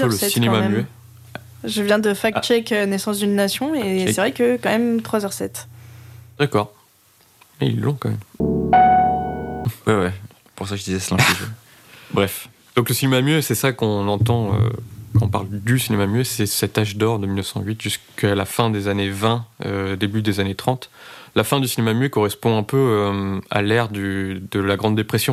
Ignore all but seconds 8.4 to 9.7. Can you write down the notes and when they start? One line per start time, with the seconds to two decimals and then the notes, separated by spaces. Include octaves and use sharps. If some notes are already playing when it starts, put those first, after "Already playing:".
Already playing: D#2 D3 F#3 A3
8.73 F#5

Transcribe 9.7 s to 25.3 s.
Ouais, ouais. Pour ça, je disais cela. Bref. Donc le cinéma muet, c'est ça qu'on entend euh, on parle du cinéma muet, c'est cet âge d'or de 1908 jusqu'à la fin des années 20, euh, début des années 30. La fin du cinéma muet correspond un peu euh, à l'ère de la Grande Dépression,